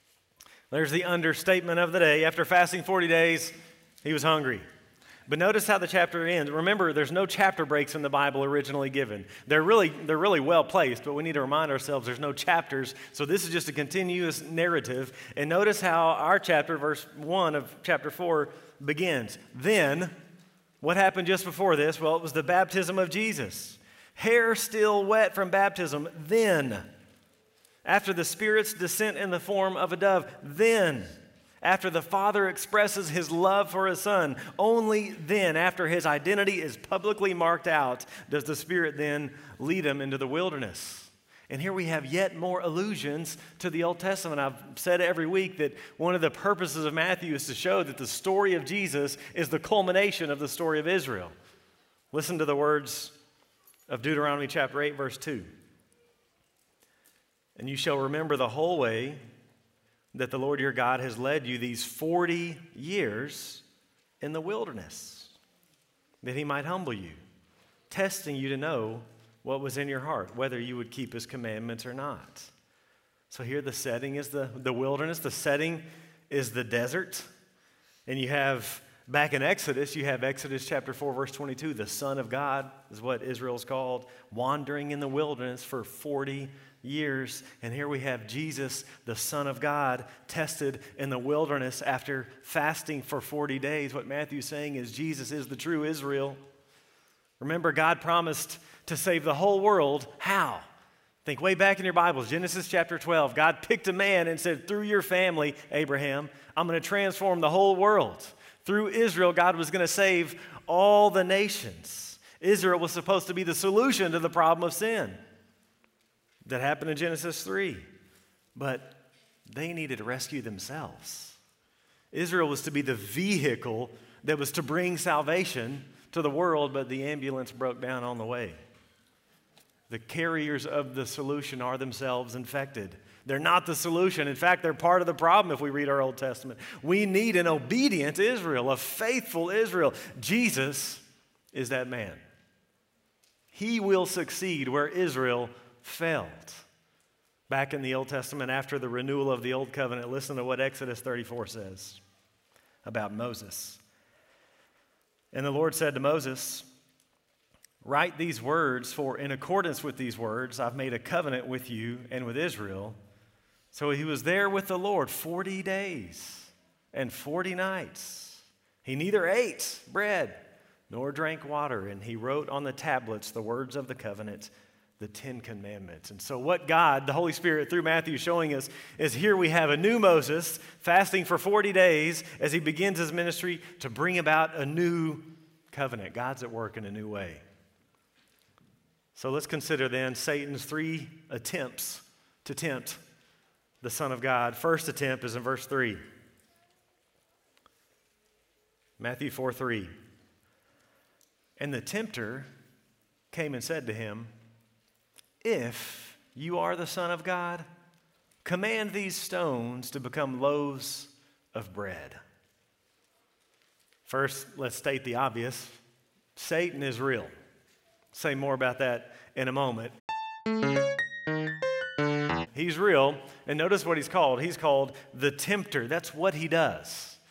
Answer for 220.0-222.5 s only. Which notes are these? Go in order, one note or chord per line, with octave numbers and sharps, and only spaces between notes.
A5
A3
C#3
C#5
A#6
D#3
A6
C5
F#6
D3
E2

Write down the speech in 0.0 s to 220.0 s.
There's the understatement of the day. After fasting 40 days, he was hungry. But notice how the chapter ends. Remember, there's no chapter breaks in the Bible originally given. They're really, they're really well placed, but we need to remind ourselves there's no chapters. So this is just a continuous narrative. And notice how our chapter, verse 1 of chapter 4, begins. Then, what happened just before this? Well, it was the baptism of Jesus. Hair still wet from baptism. Then, after the Spirit's descent in the form of a dove, then after the Father expresses his love for his Son, only then, after his identity is publicly marked out, does the Spirit then lead him into the wilderness. And here we have yet more allusions to the Old Testament. I've said every week that one of the purposes of Matthew is to show that the story of Jesus is the culmination of the story of Israel. Listen to the words of Deuteronomy chapter 8, verse 2. And you shall remember the whole way that the Lord your God has led you these 40 years in the wilderness, that he might humble you, testing you to know what was in your heart, whether you would keep his commandments or not. So here the setting is the, the wilderness, the setting is the desert, and you have Back in Exodus, you have Exodus chapter 4, verse 22. The Son of God is what Israel's called, wandering in the wilderness for 40 years. And here we have Jesus, the Son of God, tested in the wilderness after fasting for 40 days. What Matthew's saying is Jesus is the true Israel. Remember, God promised to save the whole world. How? Think way back in your Bibles, Genesis chapter 12. God picked a man and said, Through your family, Abraham, I'm going to transform the whole world. Through Israel, God was going to save all the nations. Israel was supposed to be the solution to the problem of sin that happened in Genesis 3. But they needed to rescue themselves. Israel was to be the vehicle that was to bring salvation to the world, but the ambulance broke down on the way. The carriers of the solution are themselves infected. They're not the solution. In fact, they're part of the problem if we read our Old Testament. We need an obedient Israel, a faithful Israel. Jesus is that man. He will succeed where Israel failed. Back in the Old Testament, after the renewal of the Old Covenant, listen to what Exodus 34 says about Moses. And the Lord said to Moses, Write these words, for in accordance with these words, I've made a covenant with you and with Israel so he was there with the Lord 40 days and 40 nights. He neither ate bread nor drank water, and he wrote on the tablets the words of the covenant, the Ten Commandments. And so, what God, the Holy Spirit, through Matthew, is showing us is here we have a new Moses fasting for 40 days as he begins his ministry to bring about a new covenant. God's at work in a new way. So, let's consider then Satan's three attempts to tempt the Son of God. First attempt is in verse 3. Matthew 4 3. And the tempter came and said to him, If you are the Son of God, command these stones to become loaves of bread. First, let's state the obvious Satan is real. Say more about that in a moment.